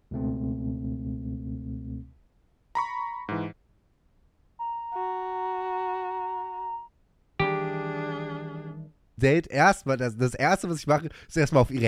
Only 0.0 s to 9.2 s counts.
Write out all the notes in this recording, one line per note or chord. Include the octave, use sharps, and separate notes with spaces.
C#2 B2 A3 C4
A#5 B5 C#6
G#2 E3
A#5
F#4
D#3 E3 G3 D4 G4 G#4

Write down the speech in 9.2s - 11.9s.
Date erstmal, das, das erste, was ich mache, ist erstmal auf ihre